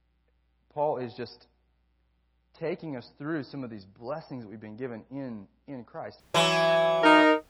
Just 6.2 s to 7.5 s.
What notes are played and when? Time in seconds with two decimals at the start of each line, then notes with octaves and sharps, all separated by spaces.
6.34 E3 F#3
7.03 D#4 A#4